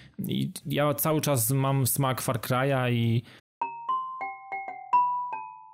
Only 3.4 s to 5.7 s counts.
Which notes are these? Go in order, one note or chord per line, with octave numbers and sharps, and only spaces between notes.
A#5
C6
G5
G5
F#5
B5
A5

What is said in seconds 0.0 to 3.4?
i ja cały czas mam smak Far Cry'a i